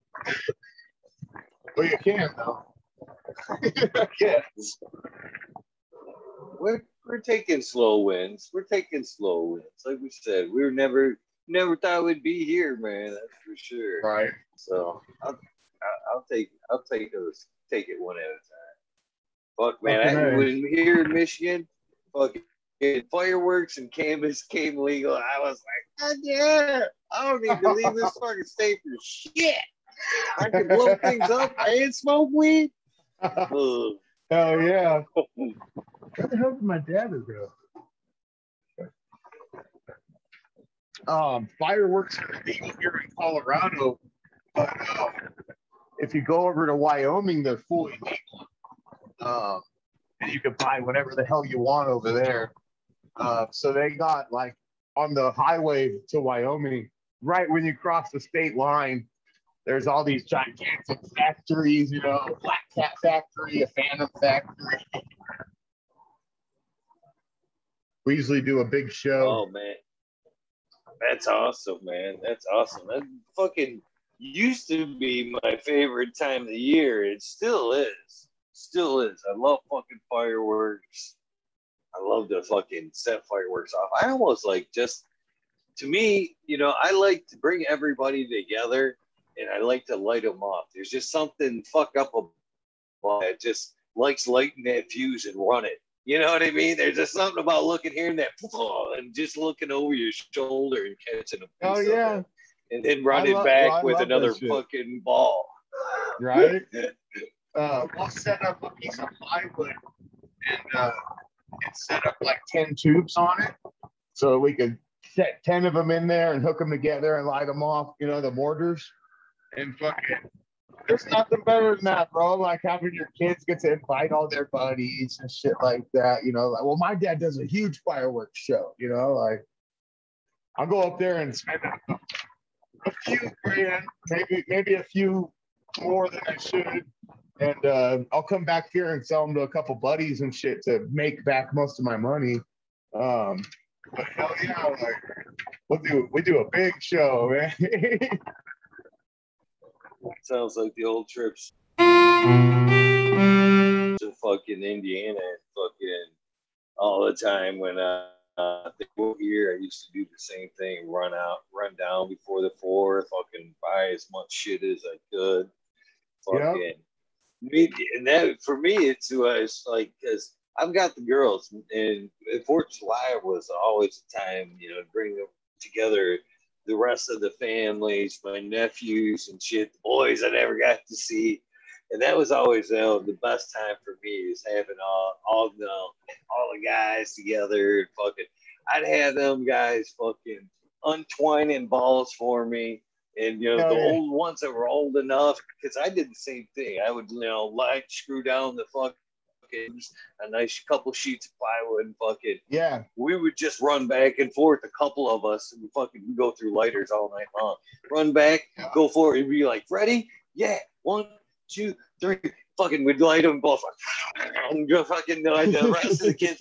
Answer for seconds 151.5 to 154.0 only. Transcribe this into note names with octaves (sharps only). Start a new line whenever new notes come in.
F4
B2
G4
G3